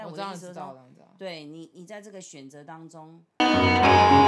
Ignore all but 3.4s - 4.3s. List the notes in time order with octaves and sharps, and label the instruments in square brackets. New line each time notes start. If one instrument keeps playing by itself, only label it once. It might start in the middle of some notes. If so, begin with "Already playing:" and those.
Already playing: [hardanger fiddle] B3 [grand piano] D#4
[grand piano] F#2
[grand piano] F#2 [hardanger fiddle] G#3
[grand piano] C#3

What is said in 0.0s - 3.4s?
但我的意思是说，对你你在这个选择当中，